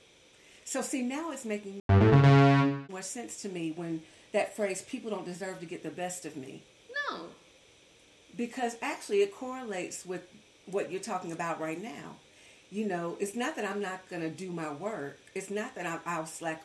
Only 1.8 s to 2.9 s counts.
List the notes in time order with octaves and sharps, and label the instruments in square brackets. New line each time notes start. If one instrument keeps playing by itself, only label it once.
[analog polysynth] G2
A2
C#3
C#3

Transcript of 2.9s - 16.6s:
more sense to me when that phrase "people don't deserve to get the best of me," No. Because actually it correlates with what you're talking about right now. You know, it's not that I'm not going to do my work. It's not that I'm, I'll slack